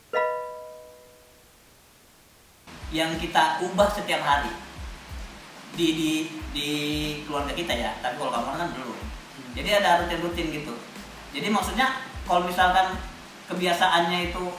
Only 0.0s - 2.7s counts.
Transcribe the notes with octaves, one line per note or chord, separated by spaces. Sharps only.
B4 D#5 F5 B5